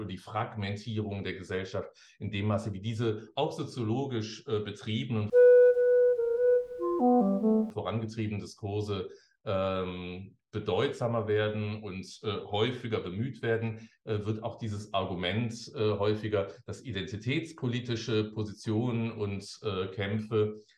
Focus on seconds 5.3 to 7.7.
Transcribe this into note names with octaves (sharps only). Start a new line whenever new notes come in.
B4
B4
A#4
B4
F4
B3
G3
A3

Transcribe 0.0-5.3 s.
oder die Fragmentierung der Gesellschaft, in dem Maße, wie diese auch soziologisch äh, betriebenen und